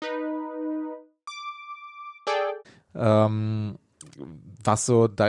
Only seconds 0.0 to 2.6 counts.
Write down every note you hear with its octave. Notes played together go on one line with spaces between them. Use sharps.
D#4 B4
D6
G#4 A4 D5 G5